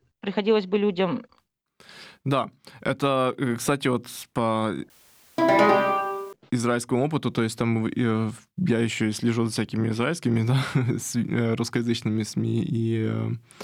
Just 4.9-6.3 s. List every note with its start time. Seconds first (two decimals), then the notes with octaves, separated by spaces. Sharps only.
5.38 E4
5.48 G3
5.59 G#3
5.69 G4